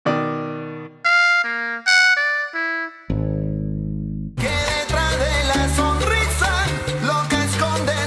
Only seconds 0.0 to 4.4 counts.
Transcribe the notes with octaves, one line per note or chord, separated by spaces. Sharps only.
B2 D#3 D5
F5
A#3
F#5
D5
E4
G#1